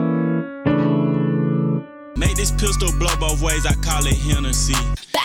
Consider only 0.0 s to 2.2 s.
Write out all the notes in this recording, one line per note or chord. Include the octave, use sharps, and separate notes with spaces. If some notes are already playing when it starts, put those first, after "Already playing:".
Already playing: E3 A#3 C#4 E4 A4 D5
C#3 E3 A3 D4